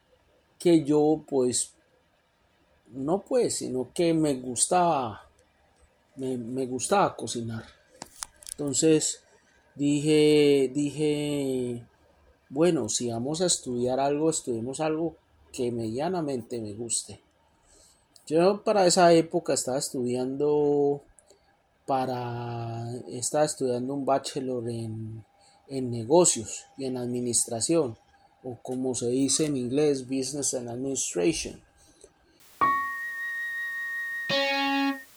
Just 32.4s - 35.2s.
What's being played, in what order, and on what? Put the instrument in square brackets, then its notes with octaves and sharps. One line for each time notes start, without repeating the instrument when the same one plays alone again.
[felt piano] C#6 [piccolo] A#6
[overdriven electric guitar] C#4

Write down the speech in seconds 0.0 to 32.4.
que yo pues no pues, sino que me gustaba, me, me gustaba cocinar. Entonces dije, dije, bueno, si vamos a estudiar algo, estudiemos algo que medianamente me guste. Yo para esa época estaba estudiando para estaba estudiando un bachelor en, en negocios y en administración o como se dice en inglés business and administration